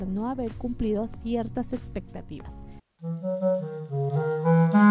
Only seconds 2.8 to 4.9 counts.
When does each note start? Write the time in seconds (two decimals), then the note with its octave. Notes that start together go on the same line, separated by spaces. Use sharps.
3.01 E3
3.21 F#3
3.39 F#3
3.58 D#3
3.88 C#3
4.10 C#3
4.16 D#3
4.45 E3
4.74 G#3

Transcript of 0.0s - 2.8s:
no haber cumplido ciertas expectativas.